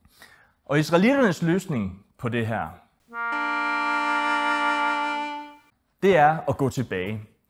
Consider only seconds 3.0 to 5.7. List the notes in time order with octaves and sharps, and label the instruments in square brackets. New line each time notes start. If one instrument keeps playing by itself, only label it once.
[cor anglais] A#3
[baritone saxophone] D4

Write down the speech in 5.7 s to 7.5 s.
det er at gå tilbage.